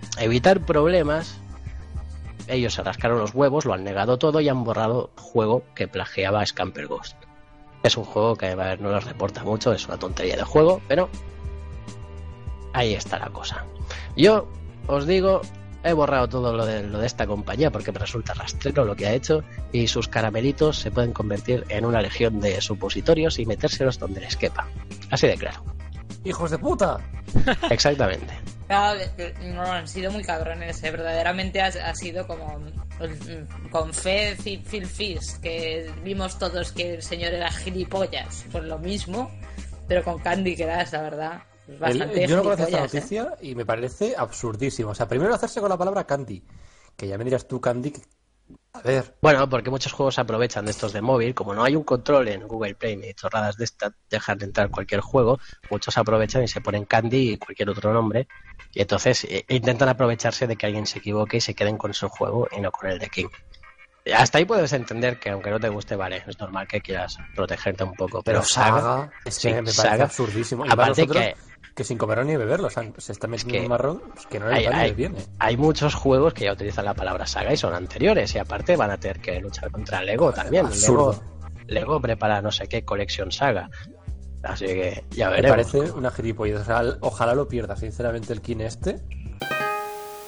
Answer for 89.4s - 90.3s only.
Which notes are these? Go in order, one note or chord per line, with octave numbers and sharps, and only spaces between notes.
G5
D#5
G#4